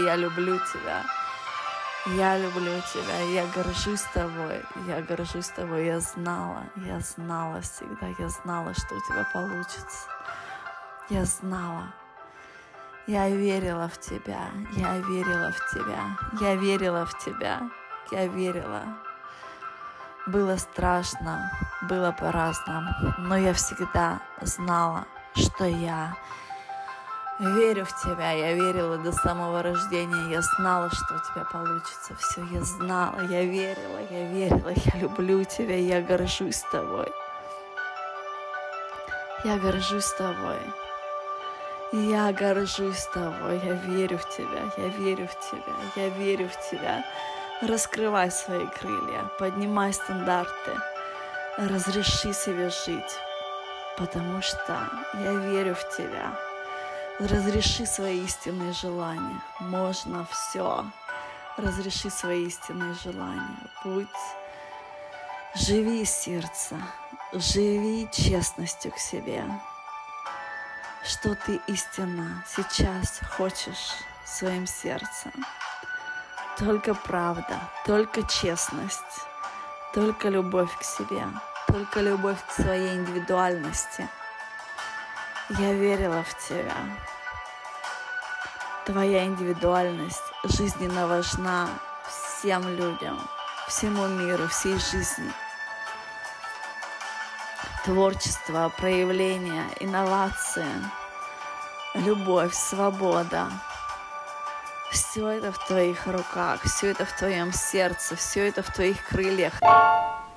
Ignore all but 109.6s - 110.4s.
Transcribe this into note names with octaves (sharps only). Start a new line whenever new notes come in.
F5 A5 C#6 F6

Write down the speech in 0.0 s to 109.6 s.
Я люблю тебя. Я люблю тебя, я горжусь тобой, я горжусь тобой, я знала, я знала всегда, я знала, что у тебя получится. Я знала, я верила в тебя, я верила в тебя, я верила в тебя, я верила. Было страшно, было по-разному, но я всегда знала, что я верю в тебя. Я верила до самого рождения, я знала, что у тебя получится все. Я знала, я верила, я верила, я люблю тебя, я горжусь тобой. Я горжусь тобой. Я горжусь тобой, я верю в тебя, я верю в тебя, я верю в тебя. Раскрывай свои крылья, поднимай стандарты, разреши себе жить, потому что я верю в тебя. Разреши свои истинные желания. Можно все. Разреши свои истинные желания. Будь, живи сердце, живи честностью к себе. Что ты истинно сейчас хочешь своим сердцем. Только правда, только честность, только любовь к себе, только любовь к своей индивидуальности– я верила в тебя. Твоя индивидуальность жизненно важна всем людям, всему миру, всей жизни. Творчество, проявление, инновации, любовь, свобода. Все это в твоих руках, все это в твоем сердце, все это в твоих крыльях.